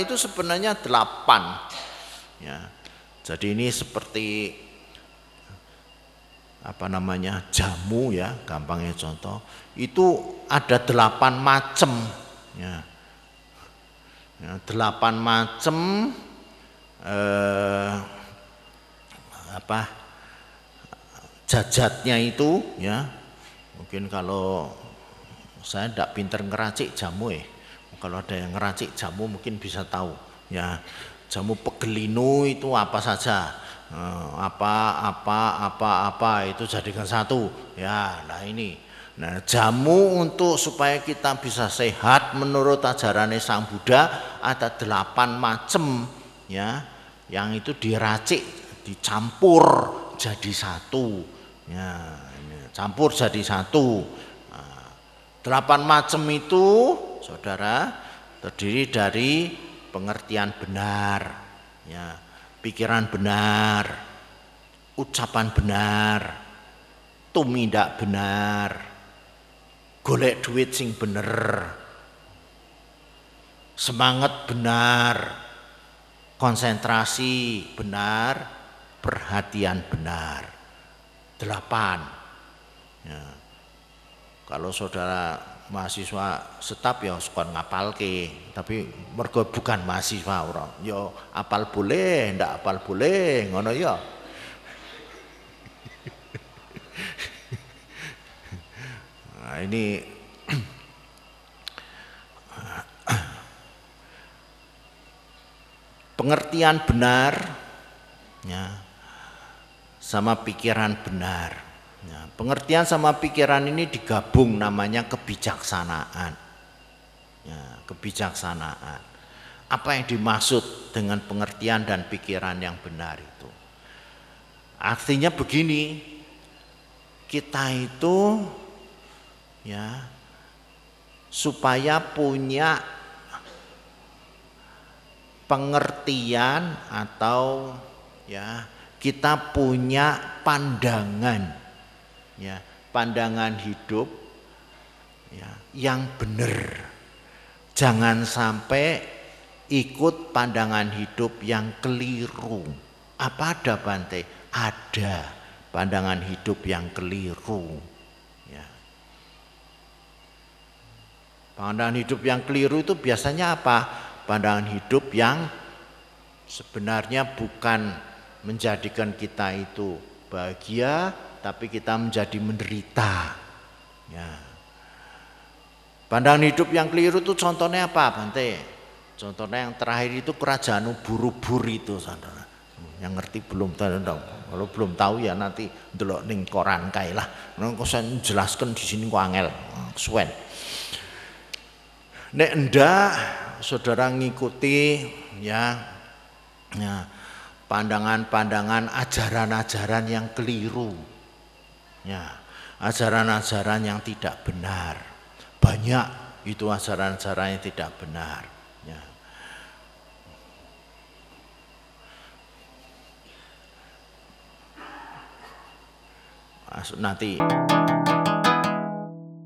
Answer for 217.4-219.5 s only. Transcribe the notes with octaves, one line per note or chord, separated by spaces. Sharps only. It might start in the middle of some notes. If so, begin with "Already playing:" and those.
Already playing: E3 G#3 D4
C3
E3 G#3 D4
C3
E3 G#3 D4
G#3
B3 E4 G#4 B4
G#3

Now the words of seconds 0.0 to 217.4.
itu sebenarnya delapan. Ya jadi ini seperti apa namanya jamu ya gampangnya contoh. Itu ada delapan macam ya, ya delapan macam eh, apa jajatnya itu ya. Mungkin kalau saya tidak pinter ngeracik jamu ya kalau ada yang ngeracik jamu mungkin bisa tahu ya. Jamu pegelinu itu apa saja. eh, apa apa apa apa itu jadikan satu. Ya nah ini. Nah jamu untuk supaya kita bisa sehat menurut ajaran Sang Buddha ada delapan macam ya. Yang itu diracik dicampur jadi satu. Ya campur jadi satu. Nah, delapan macam itu saudara terdiri dari pengertian benar ya pikiran benar, ucapan benar, tumindak benar, golek duit sing bener, semangat benar, konsentrasi benar, perhatian benar. Delapan. Ya. Kalau saudara mahasiswa setap ya suka ngapal ke tapi mergo bukan mahasiswa orang ya apal boleh ndak apal boleh ngono ya. Nah, ini pengertian benar ya sama pikiran benar Ya, pengertian sama pikiran ini digabung namanya kebijaksanaan. Ya, kebijaksanaan. Apa yang dimaksud dengan pengertian dan pikiran yang benar itu? Artinya begini, kita itu ya supaya punya pengertian atau ya kita punya pandangan ya pandangan hidup ya yang benar jangan sampai ikut pandangan hidup yang keliru. Apa ada Bante? Ada pandangan hidup yang keliru. Ya. Pandangan hidup yang keliru itu biasanya apa? Pandangan hidup yang sebenarnya bukan menjadikan kita itu bahagia tapi kita menjadi menderita. Ya. Pandangan hidup yang keliru itu contohnya apa, Bante? Contohnya yang terakhir itu kerajaan ubur-ubur itu, saudara. Yang ngerti belum tahu, kalau belum tahu ya nanti delok ning koran kae lah. Nang saya jelaskan di sini kok angel, suwen. Nek ndak saudara ngikuti ya, ya pandangan-pandangan ajaran-ajaran yang keliru Ya, ajaran-ajaran yang tidak benar. Banyak itu ajaran-ajaran yang tidak benar. Ya. Nanti